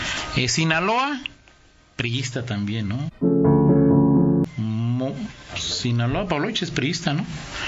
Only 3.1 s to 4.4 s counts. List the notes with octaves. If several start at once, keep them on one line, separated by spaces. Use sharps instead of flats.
C#3 F3 A3 C#4
D2
C#3 F3 A3 C#4
D2
C#3 F3 A3 C#4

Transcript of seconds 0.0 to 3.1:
Eh, Sinaloa, priista también, ¿no?